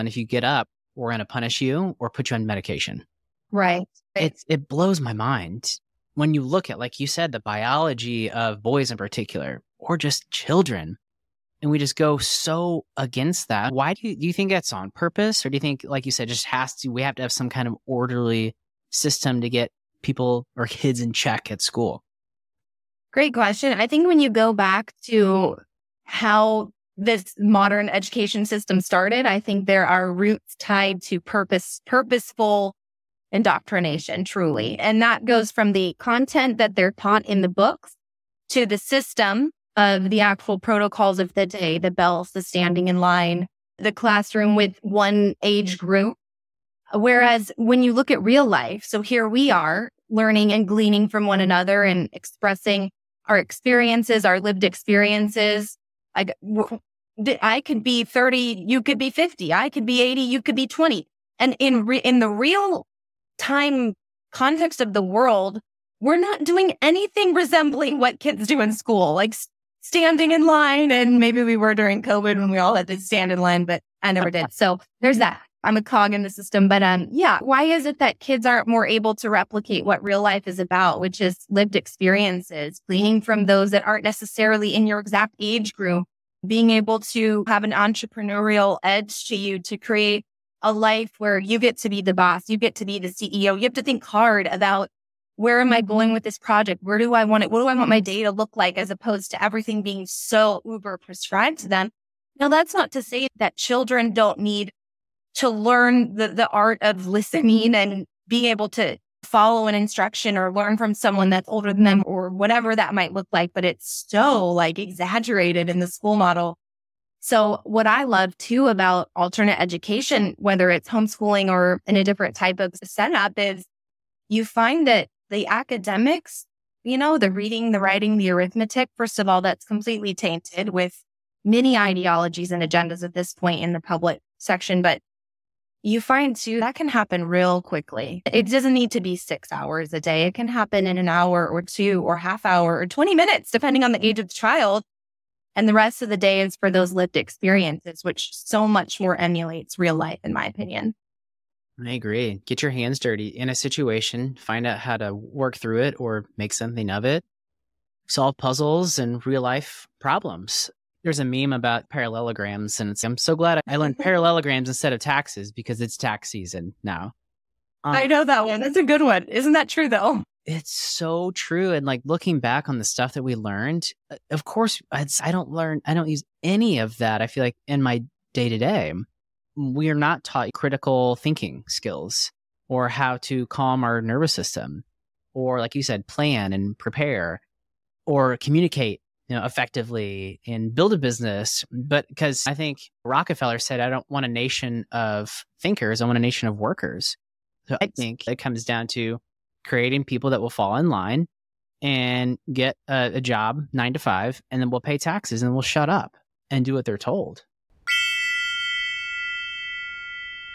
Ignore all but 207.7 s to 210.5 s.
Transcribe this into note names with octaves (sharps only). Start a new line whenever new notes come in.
F6 B6 C#7 E7 G7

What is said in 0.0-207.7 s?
And if you get up, we're going to punish you or put you on medication. Right. It, it blows my mind when you look at, like you said, the biology of boys in particular, or just children. And we just go so against that. Why do you, do you think that's on purpose? Or do you think, like you said, just has to, we have to have some kind of orderly system to get people or kids in check at school? Great question. I think when you go back to how this modern education system started, I think there are roots tied to purpose, purposeful indoctrination, truly. And that goes from the content that they're taught in the books to the system of the actual protocols of the day, the bells, the standing in line, the classroom with one age group. Whereas when you look at real life, so here we are learning and gleaning from one another and expressing our experiences, our lived experiences. I, I could be 30, you could be 50, I could be 80, you could be 20. And in re- in the real time context of the world, we're not doing anything resembling what kids do in school, like standing in line. And maybe we were during COVID when we all had to stand in line, but I never did. So there's that. I'm a cog in the system, but um, yeah, why is it that kids aren't more able to replicate what real life is about, which is lived experiences, gleaning from those that aren't necessarily in your exact age group, being able to have an entrepreneurial edge to you to create a life where you get to be the boss, you get to be the CEO, you have to think hard about where am I going with this project? Where do I want it? What do I want my day to look like as opposed to everything being so uber prescribed to them? Now, that's not to say that children don't need to learn the, the art of listening mm-hmm. and being able to follow an instruction or learn from someone that's older than them or whatever that might look like. But it's so like exaggerated in the school model. So what I love too about alternate education, whether it's homeschooling or in a different type of setup is you find that the academics, you know, the reading, the writing, the arithmetic, first of all, that's completely tainted with many ideologies and agendas at this point in the public section. But you find too that can happen real quickly. It doesn't need to be six hours a day. It can happen in an hour or two or half hour or 20 minutes, depending on the age of the child. And the rest of the day is for those lived experiences, which so much more emulates real life, in my opinion. I agree. Get your hands dirty in a situation, find out how to work through it or make something of it, solve puzzles and real life problems there's a meme about parallelograms, and I'm so glad I learned parallelograms instead of taxes because it's tax season now. Um, I know that one. That's a good one. Isn't that true though? It's so true. And like looking back on the stuff that we learned, uh, of course, I don't learn, I don't use any of that. I feel like in my day to day, we are not taught critical thinking skills or how to calm our nervous system or, like you said, plan and prepare or communicate you know, effectively and build a business. But because I think Rockefeller said, I don't want a nation of thinkers. I want a nation of workers. So I think it comes down to creating people that will fall in line and get a, a job nine to five, and then we'll pay taxes and we'll shut up and do what they're told.